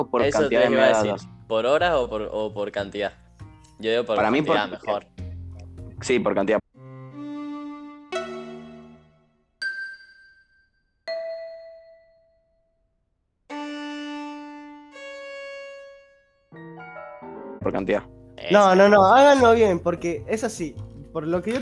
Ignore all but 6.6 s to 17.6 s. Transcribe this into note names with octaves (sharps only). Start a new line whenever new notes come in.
C3
D4
D#2 F#4 E5
G6
E5
D4
C#5
E3 A#4 A#6
F#5 G#5 B5 F6 C#7
D5 D#5 F#5 G#5 B5 E6
E2 E4 G4 A5
G#3 A3 C4 C#4 D#4 G4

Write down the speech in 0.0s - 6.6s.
o por cantidad de medallas? ¿Por horas o por, o por cantidad? Yo digo por para cantidad, mí mejor. Sí, por cantidad,